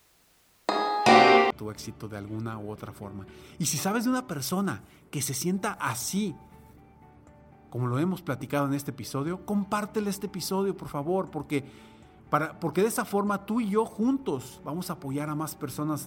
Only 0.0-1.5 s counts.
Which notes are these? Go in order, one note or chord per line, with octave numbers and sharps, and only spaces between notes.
G#4
A#3 C4 D4 F#4 G4